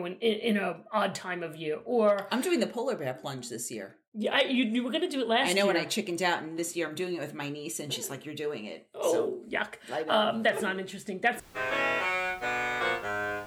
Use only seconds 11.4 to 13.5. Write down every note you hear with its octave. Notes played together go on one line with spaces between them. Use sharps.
G#2 C3 C4 D#4
B2 E3 A3 C#4
F#3
B2 D3 B3
A#2 F3 A#3 B3 F#4
G#2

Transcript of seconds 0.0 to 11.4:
in, in, in a odd time of year. Or, I'm doing the polar bear plunge this year. yeah, I, you, you were going to do it last year. I know year. when I chickened out, and this year I'm doing it with my niece, and she's like, "You're doing it." Oh, So yuck! Um, that's not interesting. That's